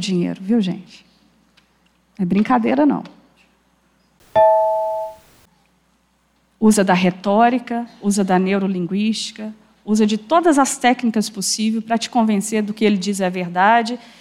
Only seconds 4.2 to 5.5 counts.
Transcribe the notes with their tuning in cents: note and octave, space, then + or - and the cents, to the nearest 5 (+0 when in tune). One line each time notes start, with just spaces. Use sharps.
E5 -40 A5 -20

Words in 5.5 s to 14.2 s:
Usa da retórica, usa da neurolinguística, usa de todas as técnicas possíveis para te convencer do que ele diz é verdade.